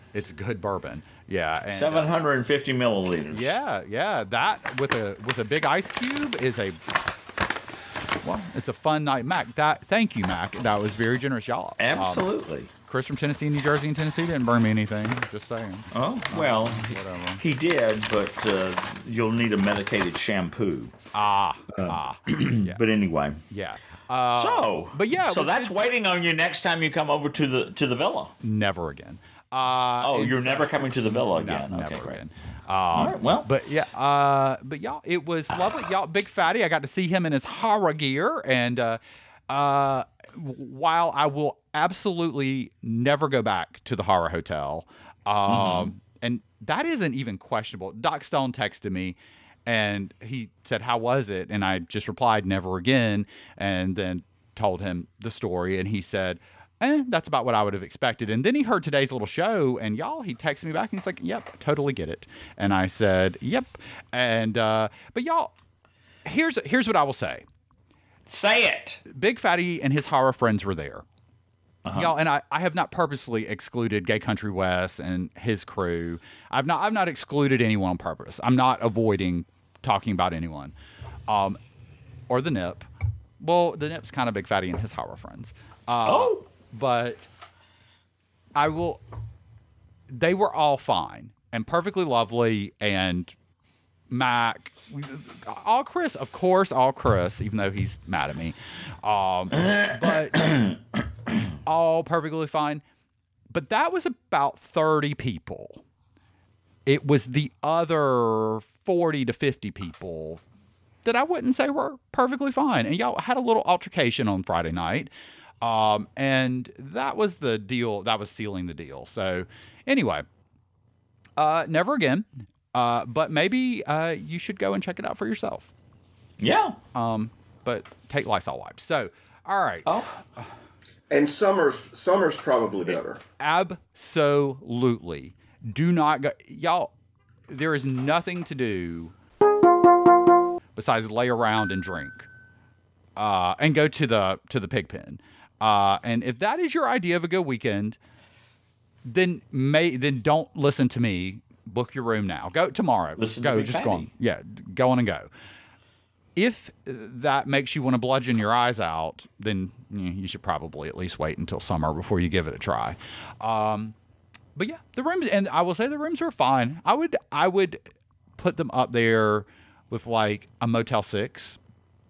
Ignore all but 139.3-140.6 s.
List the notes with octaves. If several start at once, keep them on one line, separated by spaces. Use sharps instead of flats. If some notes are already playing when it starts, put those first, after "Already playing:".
G#4
F4
F4
F4
F4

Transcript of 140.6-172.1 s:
besides lay around and drink uh, and go to the to the pig pen. Uh, and if that is your idea of a good weekend, then may then don't listen to me. Book your room now. Go tomorrow. Listen go. Big just go on. Yeah, go on and go. If that makes you want to bludgeon your eyes out, then you, know, you should probably at least wait until summer before you give it a try. Um, but yeah, the rooms, and I will say the rooms are fine. I would, I would put them up there with like a Motel Six,